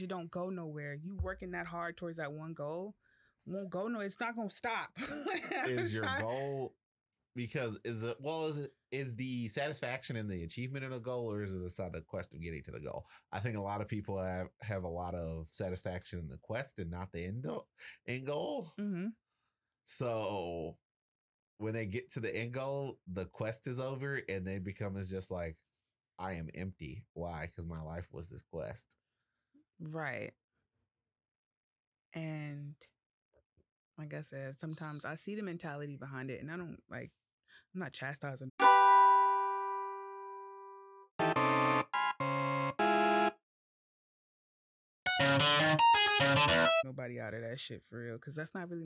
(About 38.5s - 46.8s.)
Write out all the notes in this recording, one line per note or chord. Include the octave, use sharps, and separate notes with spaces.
G4 B4 B5
D#3 E3 G4 A4
C3 C#4 D#4 A4 C6 D6
G#5 B5 C6 F6
C#3 C5
G#3 E4 F4 G#4
F#5
C#3
D3
D#3
A#5
G#4
G#4
C#3
D3
E2
E5